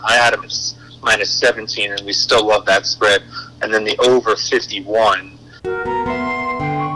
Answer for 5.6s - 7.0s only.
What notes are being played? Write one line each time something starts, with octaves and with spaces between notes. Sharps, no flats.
F#4 A#4
B3 A#5
B3 E5 C6
D3 G5
C#6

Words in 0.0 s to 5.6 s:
I had them at minus 17, and we still love that spread. And then the over 51.